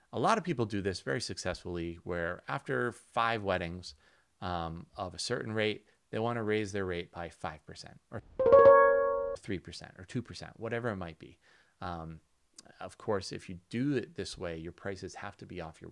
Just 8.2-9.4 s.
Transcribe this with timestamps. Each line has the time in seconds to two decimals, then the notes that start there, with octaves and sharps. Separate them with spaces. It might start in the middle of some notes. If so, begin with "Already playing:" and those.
8.40 C5
8.46 A#4
8.52 C#5
8.59 A#4
8.65 C#5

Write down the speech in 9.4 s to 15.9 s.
three percent or two percent, whatever it might be. Um, of course, if you do it this way, your prices have to be off your